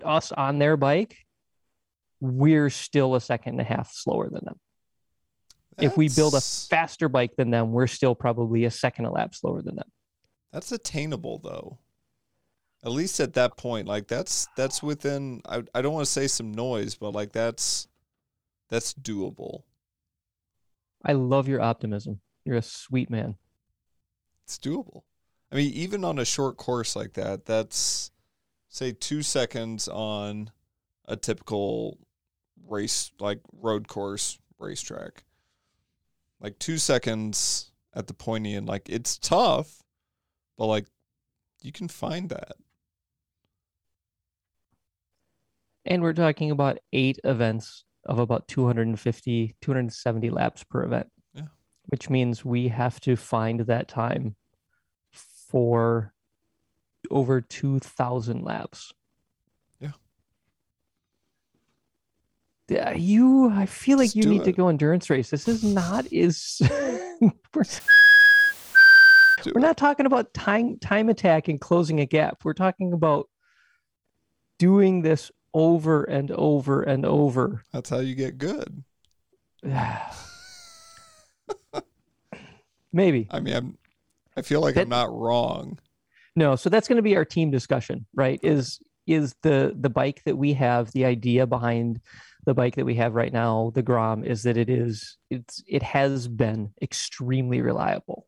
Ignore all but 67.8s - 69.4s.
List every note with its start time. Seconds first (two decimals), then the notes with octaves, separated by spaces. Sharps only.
67.88 G#6
68.75 G6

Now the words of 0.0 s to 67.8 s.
us on their bike, we're still a second and a half slower than them. If we build a faster bike than them, we're still probably a second a lap slower than them. That's attainable though. At least at that point, like that's that's within I I don't want to say some noise, but like that's that's doable. I love your optimism. You're a sweet man. It's doable. I mean, even on a short course like that, that's say 2 seconds on a typical race like road course racetrack. Like 2 seconds at the pointy end like it's tough, but like you can find that. And we're talking about eight events of about 250, 270 laps per event. Yeah. Which means we have to find that time for over 2,000 laps. Yeah. Yeah, you, I feel like Just you need to go endurance race. This is not is we're,